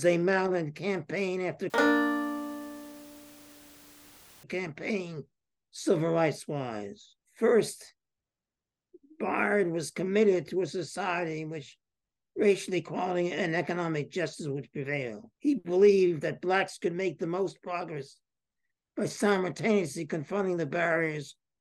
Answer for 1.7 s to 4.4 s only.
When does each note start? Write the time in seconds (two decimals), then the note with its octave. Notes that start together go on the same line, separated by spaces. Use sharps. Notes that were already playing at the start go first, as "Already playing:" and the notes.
1.74 A#3 D4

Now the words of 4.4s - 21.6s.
campaign, civil rights wise. First, Bayard was committed to a society in which racial equality and economic justice would prevail. He believed that Blacks could make the most progress by simultaneously confronting the barriers